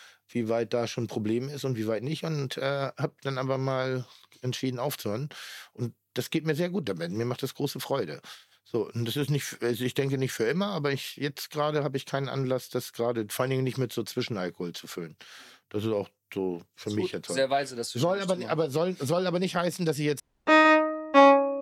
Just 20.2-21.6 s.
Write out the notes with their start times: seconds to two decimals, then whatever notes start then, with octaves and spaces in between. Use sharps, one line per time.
20.48 D#4
21.14 C#4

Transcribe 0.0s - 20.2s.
wie weit da schon ein Problem ist und wie weit nicht. Und äh, habe dann aber mal entschieden aufzuhören. Und das geht mir sehr gut damit. Mir macht das große Freude. So, und das ist nicht, also ich denke nicht für immer, aber ich jetzt gerade habe ich keinen Anlass, das gerade, vor allen Dingen nicht mit so Zwischenalkohol zu füllen. Das ist auch so für mich jetzt. Sehr weise, dass du Soll aber, aber soll, soll aber nicht heißen, dass ich jetzt